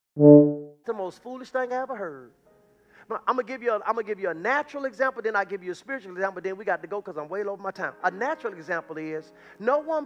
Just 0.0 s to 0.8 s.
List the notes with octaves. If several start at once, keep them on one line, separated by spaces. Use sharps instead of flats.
D3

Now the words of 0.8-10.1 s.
the most foolish thing I ever heard. I'm gonna give you a, I'm gonna give you a natural example, then I give you a spiritual example. Then we got to go because I'm way over my time. A natural example is no one